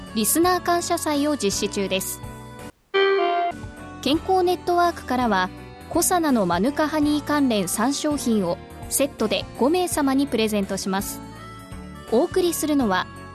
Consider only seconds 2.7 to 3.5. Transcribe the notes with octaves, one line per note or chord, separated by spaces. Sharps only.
G4
F4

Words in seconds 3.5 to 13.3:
健康ネットワークからは コサナのマヌカハニー関連3商品を セットで5名様にプレゼントします。お送りするのは